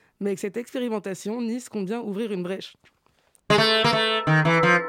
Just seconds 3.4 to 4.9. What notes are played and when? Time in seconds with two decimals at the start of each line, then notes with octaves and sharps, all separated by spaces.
3.50 G#3
3.58 A3
3.84 A#3
3.93 A3
4.27 D#3
4.45 E3
4.63 F3